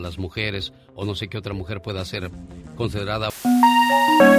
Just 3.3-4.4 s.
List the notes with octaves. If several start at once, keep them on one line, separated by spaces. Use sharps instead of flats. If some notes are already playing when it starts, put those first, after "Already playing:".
B3
A#5
C#5 G#5
D#4
G3 A#3 C#4 C#5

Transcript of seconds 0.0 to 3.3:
las mujeres. O no sé qué otra mujer pueda ser considerada